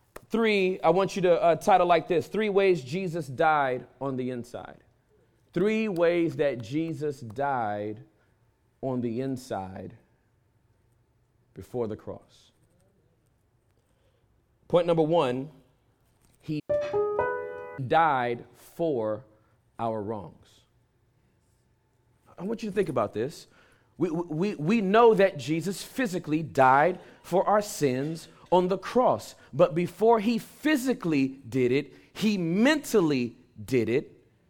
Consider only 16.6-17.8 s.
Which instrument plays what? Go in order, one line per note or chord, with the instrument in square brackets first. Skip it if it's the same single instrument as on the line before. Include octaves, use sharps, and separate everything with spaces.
[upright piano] D5
G#4
B4